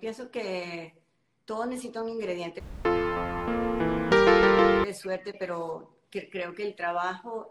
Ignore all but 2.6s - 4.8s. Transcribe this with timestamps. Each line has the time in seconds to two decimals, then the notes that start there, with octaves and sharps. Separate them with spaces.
2.85 F2 F4 A4
3.16 F2
3.48 A#3
3.80 E3
4.11 G3 G4 A#4
4.27 F4 A4
4.42 G3 G4 A#4
4.59 F4 A4